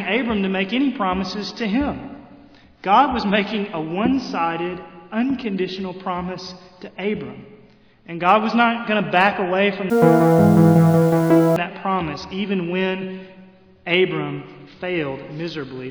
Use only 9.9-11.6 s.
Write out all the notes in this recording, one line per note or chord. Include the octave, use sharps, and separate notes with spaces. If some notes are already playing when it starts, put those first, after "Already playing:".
Already playing: A#3 F5
E3
E3
G#2
E3
E3
E3
E3
E4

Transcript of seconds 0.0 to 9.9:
Abram to make any promises to him. God was making a one sided, unconditional promise to Abram. And God was not going to back away from